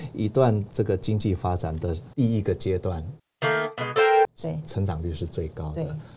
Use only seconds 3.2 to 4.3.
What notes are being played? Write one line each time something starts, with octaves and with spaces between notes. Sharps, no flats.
D#3 A3 A#3
B2 G#3
A4 A#4 C5 G5